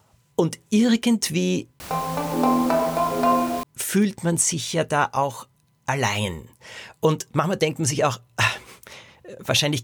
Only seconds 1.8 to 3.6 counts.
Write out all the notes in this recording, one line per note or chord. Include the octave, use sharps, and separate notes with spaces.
E3 C4
D4
B3 E4 G#4 C5
C4
E3 E4
F4
B3 E4 G#4 C5
F4